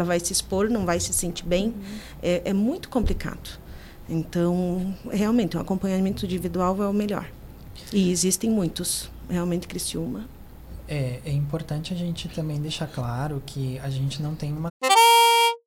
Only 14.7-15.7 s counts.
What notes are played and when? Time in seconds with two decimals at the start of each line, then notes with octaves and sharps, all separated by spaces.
14.83 C4
14.89 G4
14.95 A#4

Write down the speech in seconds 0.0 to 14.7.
vai se expor, não vai se sentir bem. Uhum. É, é muito complicado. Então, realmente, um acompanhamento individual é o melhor. E existem muitos, realmente, Criciúma. É, é importante a gente também deixar claro que a gente não tem uma